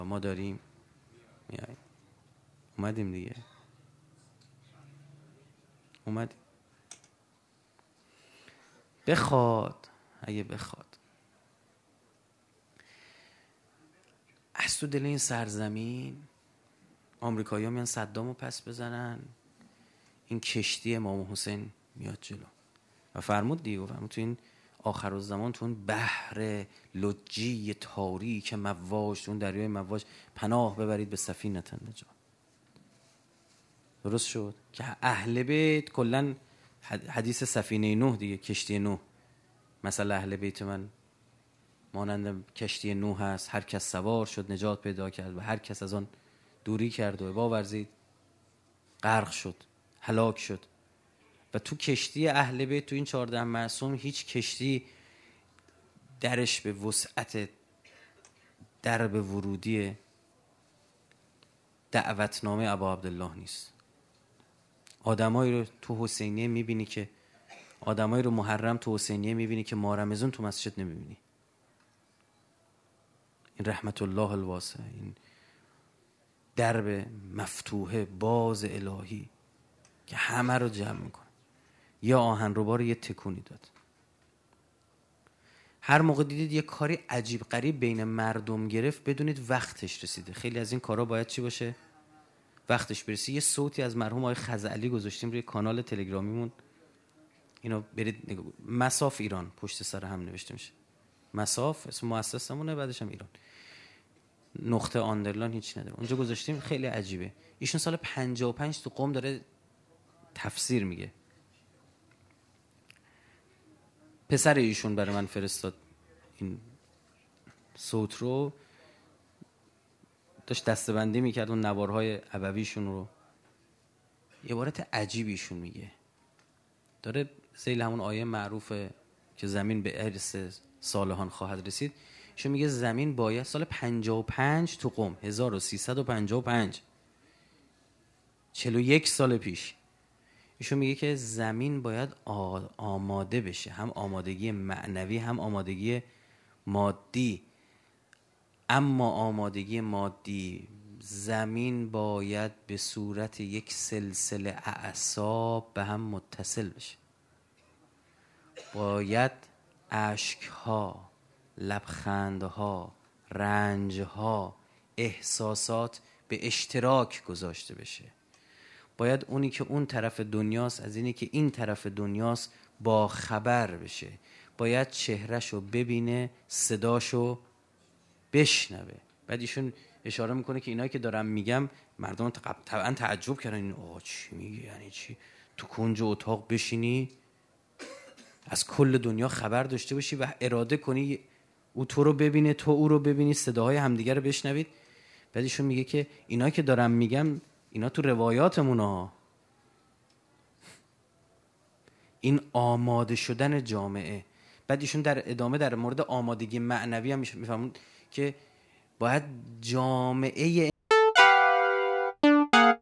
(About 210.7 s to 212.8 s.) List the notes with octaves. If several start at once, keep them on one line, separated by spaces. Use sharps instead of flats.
A4
G4 B4 F5 F#5
D4
A#3 G#4 F5 F#5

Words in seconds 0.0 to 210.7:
ما داریم. میای اومدیم دیگه. اومدیم. بخواد. اگه بخواد. از تو دل این سرزمین آمریکایی ها میان صدامو پس بزنن. این کشتی امام حسین میاد جلو. و فرمود دیگه فرمود تو این آخر و زمان تو اون بحر لجی تاریک مواج تو اون دریای مواج پناه ببرید به سفینه نجات درست شد؟ که اهل بیت کلا حدیث سفینه نوح دیگه کشتی نوح. مثلا اهل بیت من مانند کشتی نوح هست هر کس سوار شد نجات پیدا کرد و هر کس از آن دوری کرد و باورزید غرق شد هلاک شد. و تو کشتی اهل بیت تو این چهارده معصوم هیچ کشتی درش به وسعت درب ورودی دعوتنامه ابا عبدالله نیست. آدمایی رو تو حسینیه می‌بینی که آدمایی رو محرم تو حسینیه می‌بینی که مارمزون تو مسجد نمی‌بینی. این رحمت الله الواسع این درب مفتوحه باز الهی که همه رو جمع می‌کنه. یا آهن رو یه تکونی داد. هر موقع دیدید یه کاری عجیب قریب بین مردم گرفت بدونید وقتش رسیده. خیلی از این کارا باید چی باشه؟ وقتش برسه یه صوتی از مرحوم آقای خزعلی گذاشتیم روی کانال تلگرامیمون. اینو برید نگاه مساف ایران. پشت سر هم نوشته میشه. مساف اسم مؤسسمونه بعدش هم ایران. نقطه آندرلان هیچ نداره. اونجا گذاشتیم. خیلی عجیبه. ایشون سال 55 تو قوم داره تفسیر میگه. پسر ایشون برای من فرستاد. این صوت رو داشت دستبندی می‌کرد اون نوارهای عبویشون رو. عبارت عجیبیشون میگه. داره زیل همون آیه معروفه که زمین به ارث صالحان خواهد رسید. ایشون میگه زمین باید سال 55 تو قم 1355 41 سال پیش. ایشون میگه که زمین باید آماده بشه. هم آمادگی معنوی هم آمادگی مادی. اما آمادگی مادی زمین باید به صورت یک سلسله اعصاب به هم متصل بشه. باید اشکها لبخندها رنجها احساسات به اشتراک گذاشته بشه. باید اونی که اون طرف دنیاست از اینی که این طرف دنیاست با خبر بشه. باید چهرش ببینه صداشو بشنوه. بعد ایشون اشاره می‌کنه که اینایی که دارم میگم مردم طبعا تعجب کردن. این آقا چی میگه؟ یعنی چی؟ تو کنج اتاق بشینی از کل دنیا خبر داشته باشی و اراده کنی او تو رو ببینه تو او رو ببینی صداهای همدیگه رو بشنوید. بعد ایشون میگه که اینا که دارم میگم اینا تو روایاتمون ها. این آماده شدن جامعه. بعد ایشون در ادامه در مورد آمادگی معنوی هم میفهمون که باید جامعه